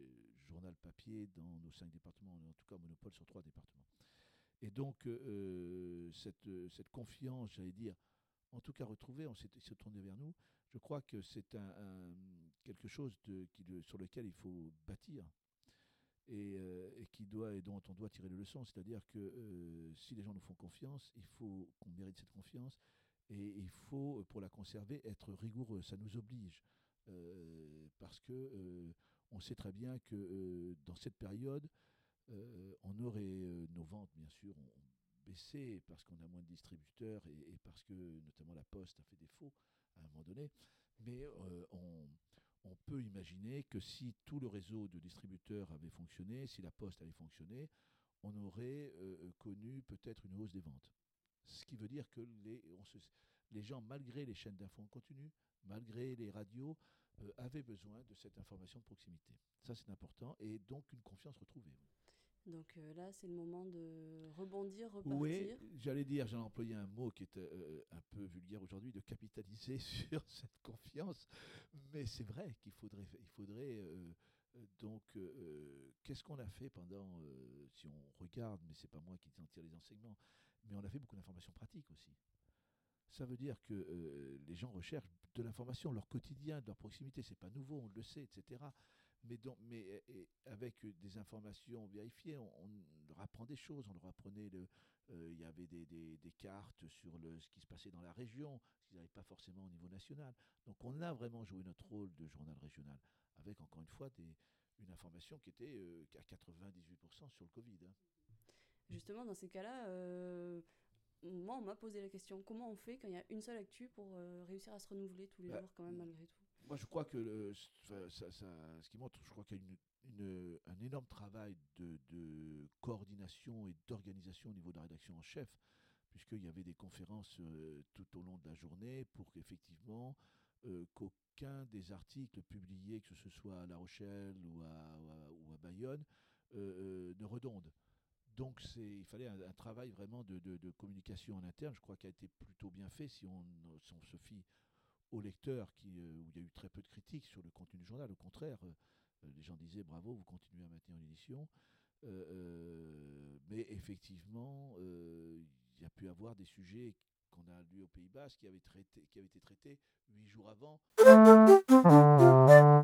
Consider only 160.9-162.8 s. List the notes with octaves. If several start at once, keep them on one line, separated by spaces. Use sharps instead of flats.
A4
A3 C5
A4
G4
C4
F3
D3 D4
C3 F4
D3 D5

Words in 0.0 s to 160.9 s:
journal papier dans nos cinq départements, en tout cas monopole sur trois départements. Et donc, cette confiance, j'allais dire, en tout cas retrouvé, on s'est tourné vers nous. Je crois que c'est un, quelque chose sur lequel il faut bâtir et, euh, et, qui doit, et dont on doit tirer les leçons. C'est-à-dire que euh, si les gens nous font confiance, il faut qu'on mérite cette confiance et il faut, pour la conserver, être rigoureux. Ça nous oblige. Euh, parce que on sait très bien que dans cette période, on aurait nos ventes, bien sûr, parce qu'on a moins de distributeurs et, parce que notamment la Poste a fait défaut à un moment donné. Mais on, on peut imaginer que si tout le réseau de distributeurs avait fonctionné, si la Poste avait fonctionné, on aurait connu peut-être une hausse des ventes. Ce qui veut dire que les, gens, malgré les chaînes d'infos en continu, malgré les radios, euh, avaient besoin de cette information de proximité. Ça, c'est important. Et donc, une confiance retrouvée. Donc euh, là, c'est le moment de rebondir, repartir. Oui, j'allais dire, j'allais employer un mot qui est euh, un peu vulgaire aujourd'hui, de capitaliser sur cette confiance. Mais c'est vrai qu'il faudrait, il faudrait donc, qu'est-ce qu'on a fait pendant, si on regarde, mais c'est pas moi qui en tire les enseignements, mais on a fait beaucoup d'informations pratiques aussi. Ça veut dire que euh, les gens recherchent de l'information, leur quotidien, de leur proximité. C'est pas nouveau, on le sait, etc. Mais, donc, mais avec des informations vérifiées, on, leur apprend des choses. On leur apprenait, euh, il y avait des, des, cartes sur le, ce qui se passait dans la région, ce qui n'arrive pas forcément au niveau national. Donc on a vraiment joué notre rôle de journal régional, avec encore une fois des, une information qui était euh, à 98% sur le Covid. Hein. Justement, dans ces cas-là, moi, on m'a posé la question comment on fait quand il y a une seule actu pour euh, réussir à se renouveler tous les bah, jours, quand même, malgré tout? Moi, je crois que ça, ce qui montre, je crois qu'il y a une, un énorme travail de, coordination et d'organisation au niveau de la rédaction en chef, puisqu'il y avait des conférences euh, tout au long de la journée pour qu'effectivement, euh, qu'aucun des articles publiés, que ce soit à La Rochelle ou à, ou à Bayonne, ne redonde. Donc il fallait un, travail vraiment de, communication en interne, je crois qu'il a été plutôt bien fait si on, se fie au lecteur qui, euh, où il y a eu très peu de critiques sur le contenu du journal. Au contraire, euh, les gens disaient bravo, vous continuez à maintenir l'édition. Euh, mais effectivement, il y a pu avoir des sujets qu'on a lus au Pays Basque qui avaient, qui avaient été traités huit jours avant